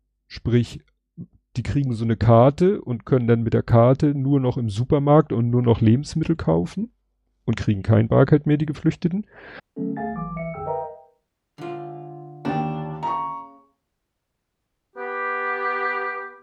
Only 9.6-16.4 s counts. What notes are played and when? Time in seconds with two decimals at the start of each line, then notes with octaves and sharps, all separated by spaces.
9.76 D3 F#3 A3 B3 C#4 A4
9.97 D#2 A3 G#4 F5 G#5 A6
10.13 G#1 E3 F#3 D6
10.35 B1 E3 E5 C#7
10.54 A#1 F2 D3 G#4 G5 E6
10.66 A#4 B4 D#5 E5 G5 A#5
11.58 D3 F4
12.45 D#2 A#3 D4 G5
13.03 C#3 A#5 C#6
14.96 B3 G4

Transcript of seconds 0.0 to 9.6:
Sprich, die kriegen so eine Karte und können dann mit der Karte nur noch im Supermarkt und nur noch Lebensmittel kaufen und kriegen kein Bargeld mehr, die Geflüchteten.